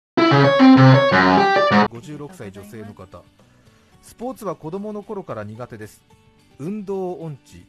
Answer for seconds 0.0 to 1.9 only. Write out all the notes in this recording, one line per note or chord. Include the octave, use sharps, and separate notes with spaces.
E4
C#3
C#5
C4
C3
C#5
F#2
G4
D5
G#2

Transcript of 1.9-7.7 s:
56歳女性の方。スポーツは子供の頃から苦手です。運動音痴。